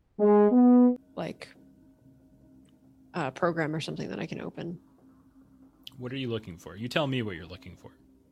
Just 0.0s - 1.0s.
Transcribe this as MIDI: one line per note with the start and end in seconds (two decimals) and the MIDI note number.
0.20 0.47 56
0.52 0.88 59